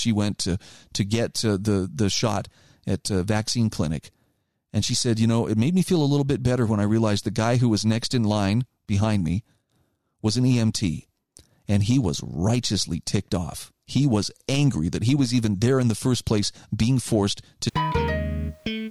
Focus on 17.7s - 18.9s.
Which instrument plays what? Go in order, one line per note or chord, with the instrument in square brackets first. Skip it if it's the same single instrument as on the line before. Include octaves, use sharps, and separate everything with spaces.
[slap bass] D#3 [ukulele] D#4 B5
[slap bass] D#2 C#3 G#3 [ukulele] A#4
[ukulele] D#5
[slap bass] A3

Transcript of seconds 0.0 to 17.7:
she went to to get uh, the the shot at a vaccine clinic. And she said, you know, it made me feel a little bit better when I realized the guy who was next in line behind me was an EMT, and he was righteously ticked off. He was angry that he was even there in the first place being forced to